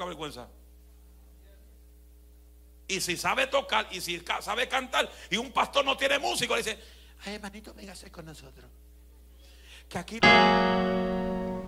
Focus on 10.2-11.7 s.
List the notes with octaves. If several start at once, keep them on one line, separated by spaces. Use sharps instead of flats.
F#3 G#3 A#3 G#4 E5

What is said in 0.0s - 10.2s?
vergüenza. Y si sabe tocar y si sabe cantar y un pastor no tiene músico, le dice, ay hermanito, véngase con nosotros. Que aquí